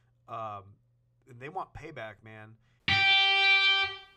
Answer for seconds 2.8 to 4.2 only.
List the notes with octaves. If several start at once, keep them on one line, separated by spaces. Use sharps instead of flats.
G4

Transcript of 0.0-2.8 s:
Um, and they want payback, man.